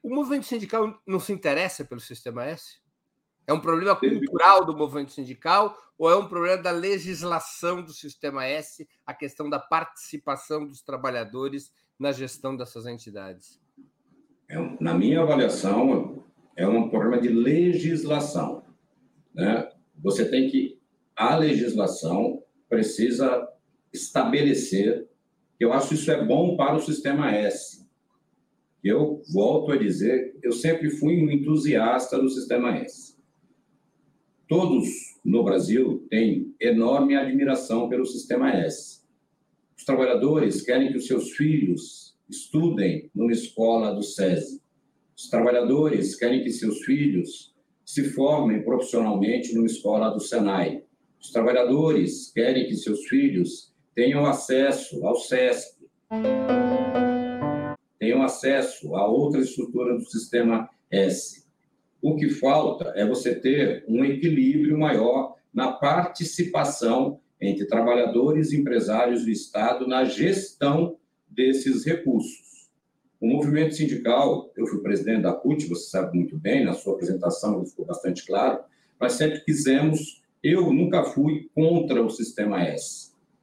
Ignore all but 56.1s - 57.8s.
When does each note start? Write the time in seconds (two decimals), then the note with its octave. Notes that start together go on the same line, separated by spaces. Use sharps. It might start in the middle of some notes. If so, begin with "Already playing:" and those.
Already playing: A3
56.24 C4
56.49 B3
56.71 C4
56.95 B3
57.41 D3